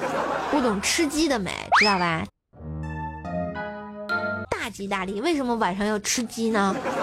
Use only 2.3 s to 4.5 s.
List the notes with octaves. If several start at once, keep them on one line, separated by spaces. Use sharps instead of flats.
D#2
A5
F2 G#3 D#5 F5
G#5 B5 F#6
G2 A3 F4 A4 D#5 F6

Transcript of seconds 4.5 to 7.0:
大吉大利，为什么晚上要吃鸡呢？